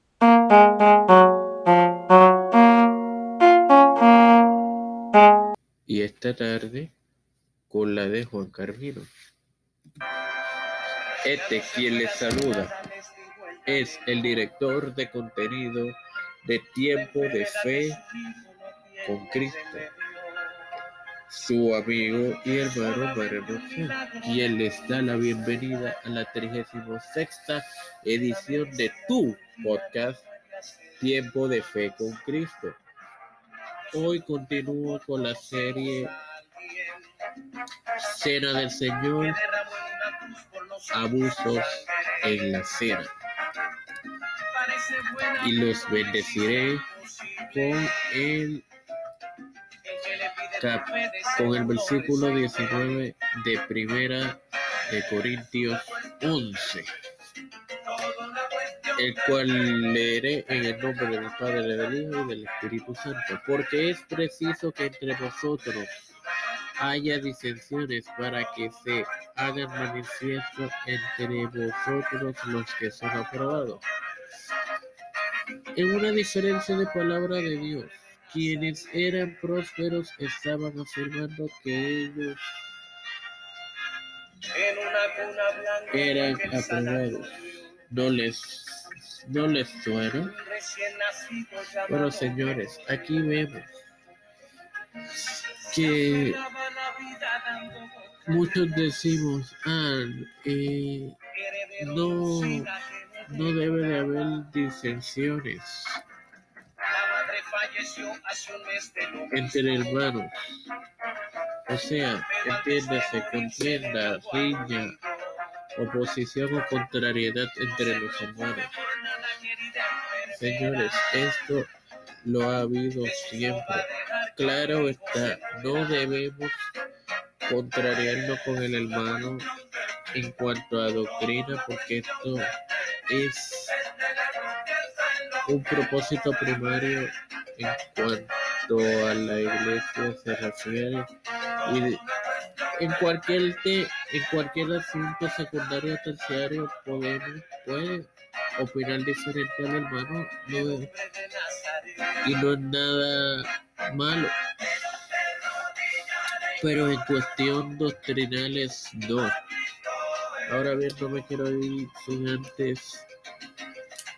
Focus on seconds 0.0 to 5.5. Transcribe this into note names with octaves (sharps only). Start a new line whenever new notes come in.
A#3
G#3
G#3
F#3
F3
F#3
A#3
F4
C#4
A#3
G#3